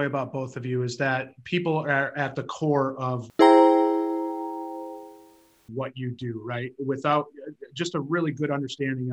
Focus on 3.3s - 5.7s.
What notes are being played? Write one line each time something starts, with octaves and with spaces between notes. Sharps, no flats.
E4 G#4 C5 G5 A#5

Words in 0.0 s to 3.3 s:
about both of you is that people are at the core of